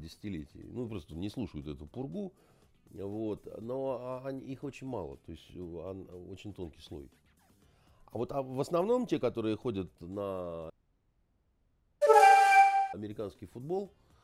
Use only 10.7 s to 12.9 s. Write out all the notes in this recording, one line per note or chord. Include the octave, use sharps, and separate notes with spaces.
D5
A4
G#5
G5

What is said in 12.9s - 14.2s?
американский футбол,